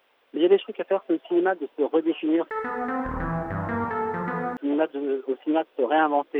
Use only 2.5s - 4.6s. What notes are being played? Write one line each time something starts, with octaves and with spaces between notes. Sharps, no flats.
A4
B3
C4
D#1
E3
G2
A#3
A4
F3
B3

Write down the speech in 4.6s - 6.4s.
cinéma de, au cinéma de se réinventer.